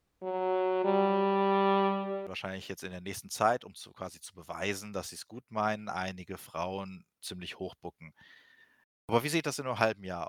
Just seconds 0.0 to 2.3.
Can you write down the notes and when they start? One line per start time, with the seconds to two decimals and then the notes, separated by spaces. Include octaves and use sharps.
0.23 F#3
0.84 G3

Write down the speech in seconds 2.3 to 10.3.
wahrscheinlich jetzt in der nächsten Zeit, um zu quasi zu beweisen, dass sie es gut meinen, einige Frauen ziemlich hochbucken. Aber wie sieht das in einem halben Jahr